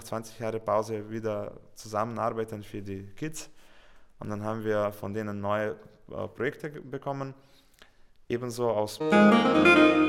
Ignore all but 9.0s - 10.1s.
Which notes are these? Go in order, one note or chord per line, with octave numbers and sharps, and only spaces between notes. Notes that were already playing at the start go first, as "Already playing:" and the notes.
Already playing: D#3
F2 G#3
D#3 A#3
C4
F2 D#4
F4
D#3 D#4